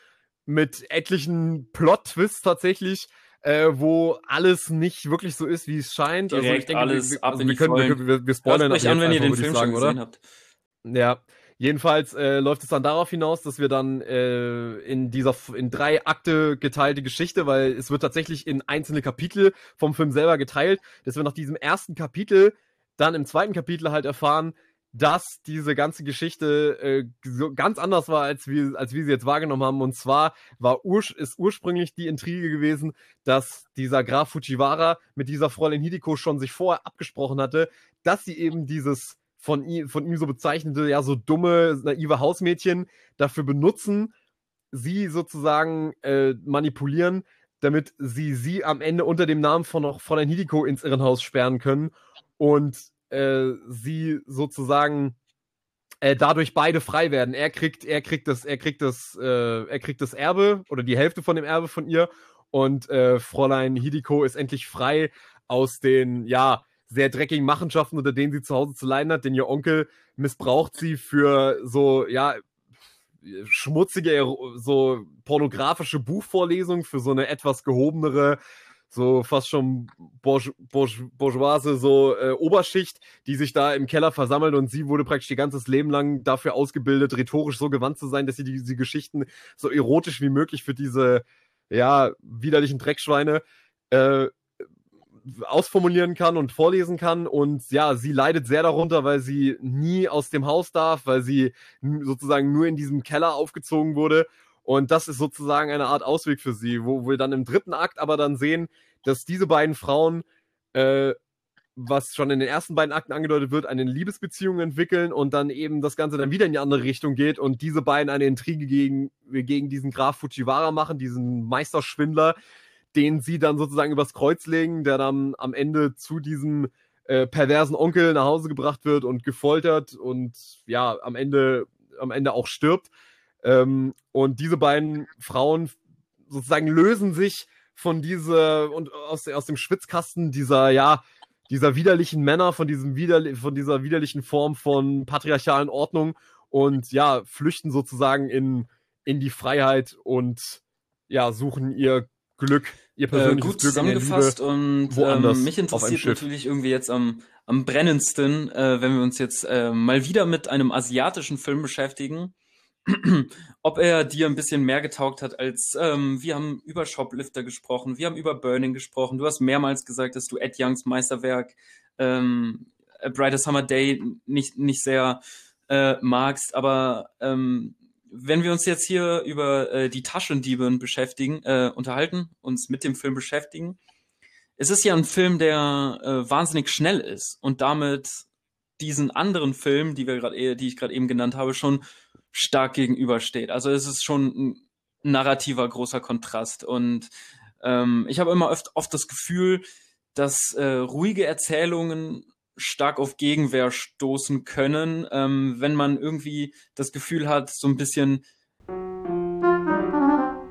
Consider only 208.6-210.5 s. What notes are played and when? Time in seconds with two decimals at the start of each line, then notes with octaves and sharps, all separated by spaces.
208.69 F#3
209.05 F3
209.42 F3 F4
209.67 D#4
209.70 G3
209.80 F#3
209.93 D4
210.00 C#4
210.08 D4
210.17 C4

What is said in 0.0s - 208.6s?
mit etlichen Plot-Twists tatsächlich, äh, wo alles nicht wirklich so ist, wie es scheint. Direkt also ich denke, alles wir, ab also wir, können, wir, wir, wir spoilern euch an, wenn ihr den Film sagen, schon gesehen oder? habt. Ja, jedenfalls äh, läuft es dann darauf hinaus, dass wir dann äh, in dieser in drei Akte geteilte Geschichte, weil es wird tatsächlich in einzelne Kapitel vom Film selber geteilt, dass wir nach diesem ersten Kapitel dann im zweiten Kapitel halt erfahren, dass diese ganze Geschichte äh, so ganz anders war, als wir, als wir sie jetzt wahrgenommen haben. Und zwar war urs ist ursprünglich die Intrige gewesen, dass dieser Graf Fujiwara mit dieser Fräulein Hideko schon sich vorher abgesprochen hatte, dass sie eben dieses von ihm, von ihm so bezeichnete, ja, so dumme, naive Hausmädchen dafür benutzen, sie sozusagen äh, manipulieren, damit sie sie am Ende unter dem Namen von noch Fräulein Hideko ins Irrenhaus sperren können. Und äh, sie sozusagen äh, dadurch beide frei werden. Er kriegt, er kriegt das, er kriegt das, äh, er kriegt das Erbe oder die Hälfte von dem Erbe von ihr und äh, Fräulein Hidiko ist endlich frei aus den, ja, sehr dreckigen Machenschaften, unter denen sie zu Hause zu leiden hat, denn ihr Onkel missbraucht sie für so, ja, schmutzige, so pornografische Buchvorlesungen für so eine etwas gehobenere so fast schon Bourge Bourge Bourgeoise, so äh, Oberschicht, die sich da im Keller versammelt und sie wurde praktisch ihr ganzes Leben lang dafür ausgebildet, rhetorisch so gewandt zu sein, dass sie diese Geschichten so erotisch wie möglich für diese, ja, widerlichen Dreckschweine äh, ausformulieren kann und vorlesen kann. Und ja, sie leidet sehr darunter, weil sie nie aus dem Haus darf, weil sie sozusagen nur in diesem Keller aufgezogen wurde und das ist sozusagen eine Art Ausweg für sie, wo wir dann im dritten Akt aber dann sehen, dass diese beiden Frauen, äh, was schon in den ersten beiden Akten angedeutet wird, eine Liebesbeziehung entwickeln und dann eben das Ganze dann wieder in die andere Richtung geht und diese beiden eine Intrige gegen, gegen diesen Graf Fujiwara machen, diesen Meisterschwindler, den sie dann sozusagen übers Kreuz legen, der dann am Ende zu diesem äh, perversen Onkel nach Hause gebracht wird und gefoltert und ja, am Ende, am Ende auch stirbt. Ähm, und diese beiden Frauen sozusagen lösen sich von dieser und aus, aus dem Schwitzkasten dieser, ja, dieser widerlichen Männer, von diesem wider, von dieser widerlichen Form von patriarchalen Ordnung und ja, flüchten sozusagen in, in die Freiheit und ja, suchen ihr Glück, ihr äh, persönliches äh, gut Glück zusammengefasst und ähm, mich interessiert natürlich irgendwie jetzt am, am brennendsten, äh, wenn wir uns jetzt äh, mal wieder mit einem asiatischen Film beschäftigen ob er dir ein bisschen mehr getaugt hat als ähm, wir haben über Shoplifter gesprochen, wir haben über Burning gesprochen. Du hast mehrmals gesagt, dass du Ed Youngs Meisterwerk ähm, A Brighter Summer Day nicht nicht sehr äh, magst, aber ähm, wenn wir uns jetzt hier über äh, die Taschendieben beschäftigen, äh, unterhalten, uns mit dem Film beschäftigen, es ist ja ein Film, der äh, wahnsinnig schnell ist und damit diesen anderen Film, die wir gerade, die ich gerade eben genannt habe, schon stark gegenübersteht. Also es ist schon ein narrativer großer Kontrast. Und ähm, ich habe immer oft, oft das Gefühl, dass äh, ruhige Erzählungen stark auf Gegenwehr stoßen können, ähm, wenn man irgendwie das Gefühl hat, so ein bisschen